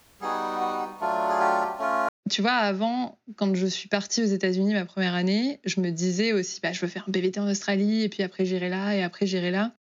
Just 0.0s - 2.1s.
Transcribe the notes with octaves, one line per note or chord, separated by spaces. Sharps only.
G3 B3 D#4 F#4 G#4
F#4
F#3 A3 D4 F4
G#4
G4
A3 C#4 F4